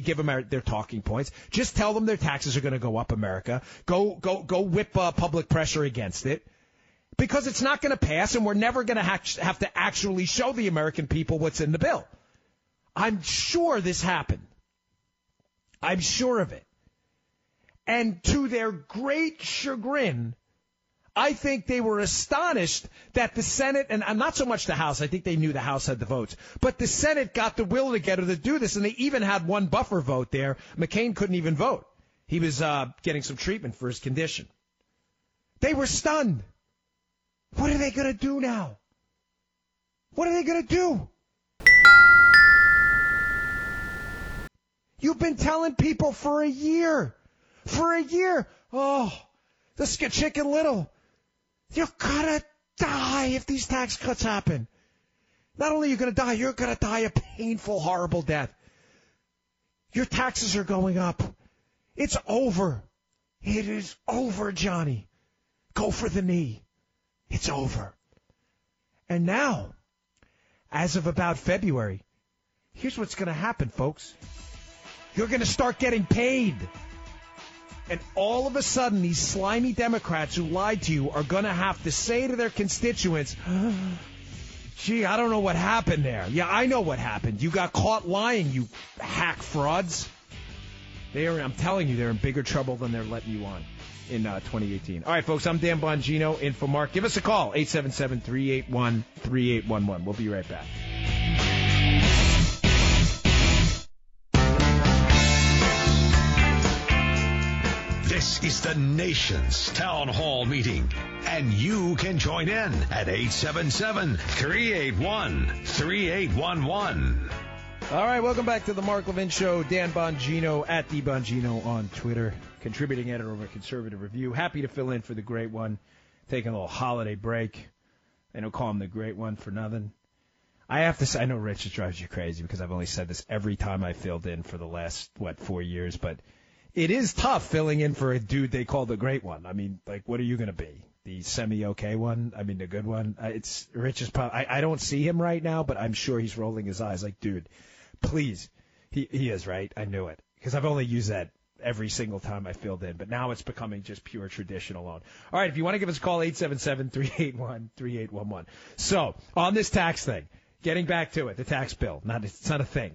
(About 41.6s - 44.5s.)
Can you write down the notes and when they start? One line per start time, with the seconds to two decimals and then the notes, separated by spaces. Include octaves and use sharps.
41.67 B6
41.85 F6
42.34 A6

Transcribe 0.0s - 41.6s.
give them our, their talking points. Just tell them their taxes are going to go up. America, go go go whip uh, public pressure against it. Because it's not going to pass, and we're never going to have to actually show the American people what's in the bill. I'm sure this happened. I'm sure of it. And to their great chagrin, I think they were astonished that the Senate, and not so much the House, I think they knew the House had the votes, but the Senate got the will together to do this, and they even had one buffer vote there. McCain couldn't even vote. He was uh, getting some treatment for his condition. They were stunned. What are they going to do now? What are they going to do?